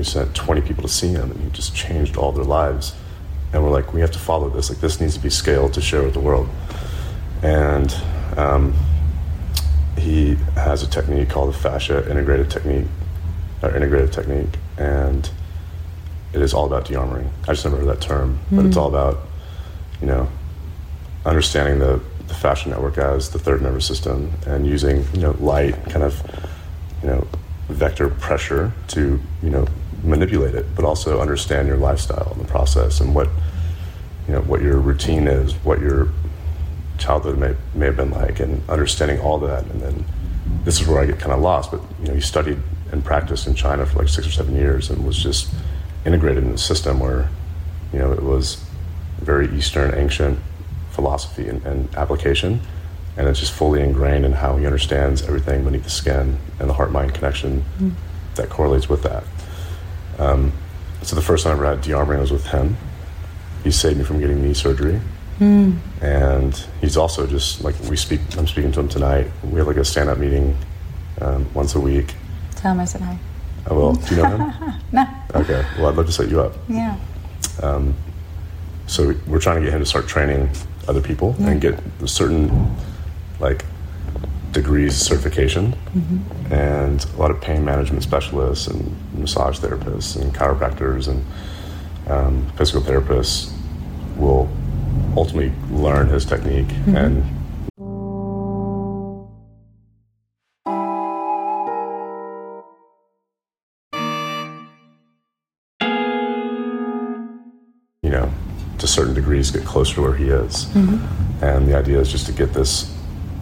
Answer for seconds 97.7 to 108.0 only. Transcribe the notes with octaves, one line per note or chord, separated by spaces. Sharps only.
A1 G3
G3 E4 G#5
A#4
D#3 A#3 D5
A#3 B3 G#4 F5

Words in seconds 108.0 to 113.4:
you know to certain degrees get closer to where he is. Mm-hmm. And the idea is just to get this